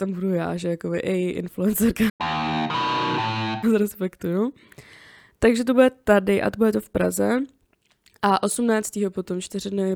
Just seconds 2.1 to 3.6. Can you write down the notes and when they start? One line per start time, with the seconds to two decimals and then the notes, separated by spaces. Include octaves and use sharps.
2.21 D#2
2.70 B2 D#3
3.18 A2